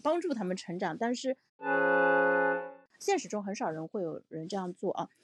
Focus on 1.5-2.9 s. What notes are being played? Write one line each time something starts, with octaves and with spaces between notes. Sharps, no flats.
F3 C#4 G#4 B4 A5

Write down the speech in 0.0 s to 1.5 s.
帮助他们成长，但是。